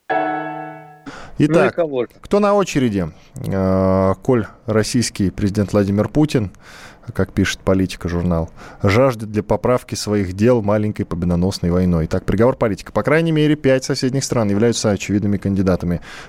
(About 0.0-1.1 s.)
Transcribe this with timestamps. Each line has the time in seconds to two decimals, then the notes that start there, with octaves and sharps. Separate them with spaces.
0.10 D#3 A4 E5 F#5 G#6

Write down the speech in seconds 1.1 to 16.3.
ну, и Итак, кого же? кто на очереди? Э, Коль российский президент Владимир Путин, как пишет политика журнал, жаждет для поправки своих дел маленькой победоносной войной. Так, приговор политика. По крайней мере, пять соседних стран являются очевидными кандидатами.